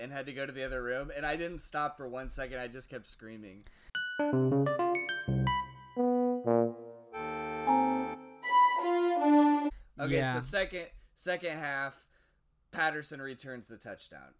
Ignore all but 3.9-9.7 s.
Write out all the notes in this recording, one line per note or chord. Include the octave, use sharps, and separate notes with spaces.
F#6
D4
C3
C#3
D5
F4
C#7
G6
C2
B5
B3
A#2
D#2 A4 G5
C4 G#5 A#5
B5
F4
D4